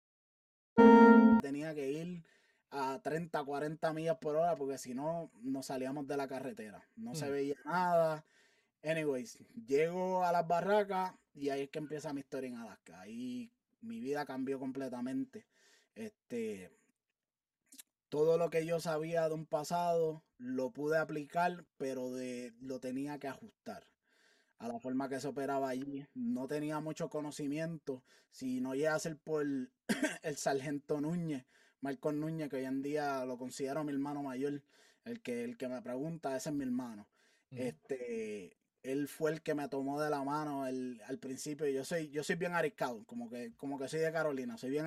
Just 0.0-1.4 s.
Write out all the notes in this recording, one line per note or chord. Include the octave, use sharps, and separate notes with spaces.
A3 A#3 C4 A#4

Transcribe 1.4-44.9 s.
tenía que ir a 30, 40 millas por hora porque si no, no salíamos de la carretera. No se mm. veía nada. Anyways, llego a las barracas y ahí es que empieza mi historia en Alaska. Ahí mi vida cambió completamente. Este, todo lo que yo sabía de un pasado lo pude aplicar, pero de, lo tenía que ajustar a la forma que se operaba allí. No tenía mucho conocimiento. Si no llega a ser por el, sargento Núñez, Marco Núñez, que hoy en día lo considero mi hermano mayor, el que, el que me pregunta, ese es mi hermano. Este, él fue el que me tomó de la mano al principio. Yo soy, yo soy bien ariscado, como que, como que soy de Carolina, soy bien